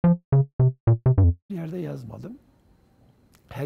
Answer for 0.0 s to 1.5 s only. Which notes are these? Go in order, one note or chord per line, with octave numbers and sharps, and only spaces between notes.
F3
C#3
C3
A#2
C3
G2
F2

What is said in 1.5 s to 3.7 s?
yerde yazmadım. Her